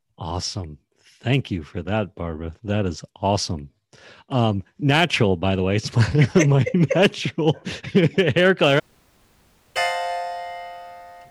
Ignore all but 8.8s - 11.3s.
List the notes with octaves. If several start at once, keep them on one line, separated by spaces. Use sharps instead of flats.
C5 D#5 F5 F#5 A5